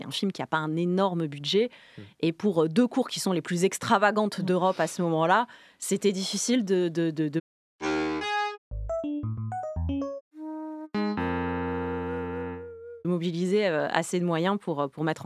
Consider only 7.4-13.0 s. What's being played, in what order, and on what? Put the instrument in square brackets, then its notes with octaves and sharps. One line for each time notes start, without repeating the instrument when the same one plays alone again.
[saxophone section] D#2
G#4
[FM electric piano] G#1
E5
D4
A2
A2
F#5
D#5
E2
C#4
C#5
[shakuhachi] D#4
[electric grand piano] G#3 [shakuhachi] D#4
[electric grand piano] F2 [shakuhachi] A#4